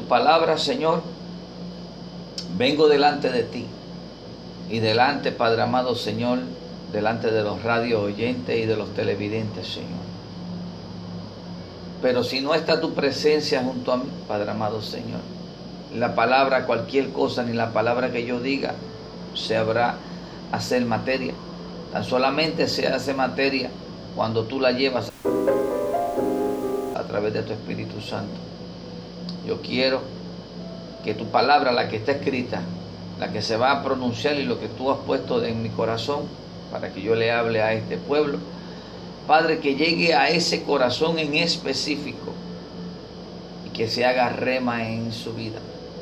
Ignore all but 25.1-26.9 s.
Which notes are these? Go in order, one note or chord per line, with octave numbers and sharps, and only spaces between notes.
B2 G3 C4 D#4 G4 B4
G#4 C5
B4 D5
D5 F5
B2 G3 C4 D#4 G#4
G#4
G4